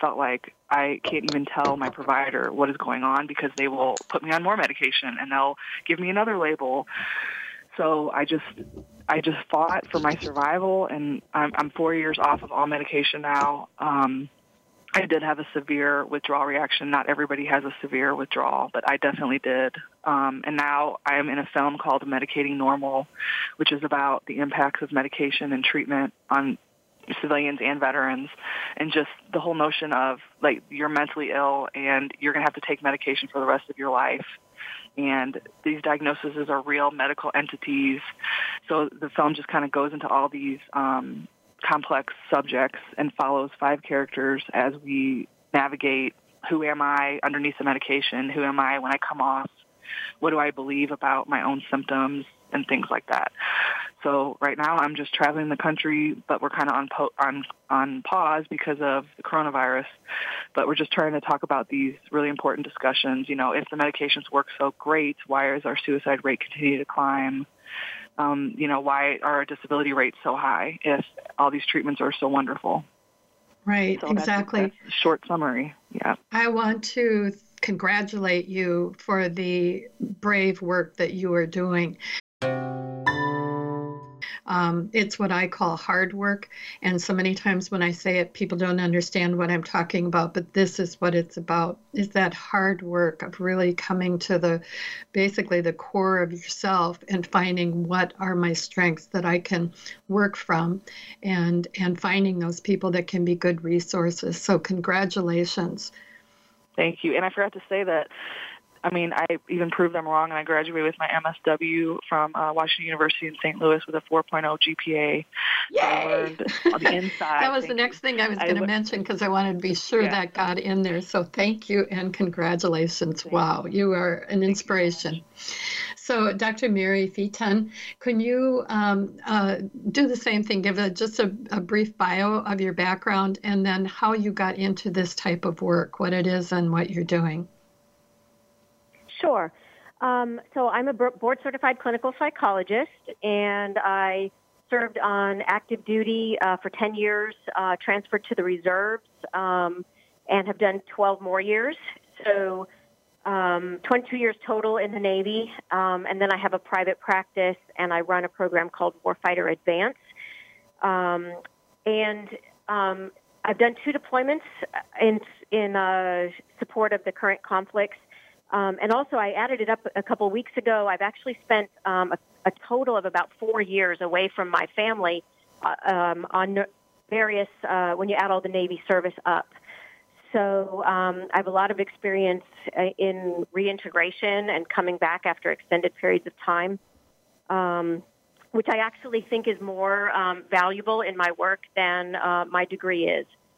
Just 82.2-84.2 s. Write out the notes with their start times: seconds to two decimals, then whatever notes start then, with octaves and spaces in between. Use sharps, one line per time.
82.42 C3 F#4
83.06 D3 B5 A6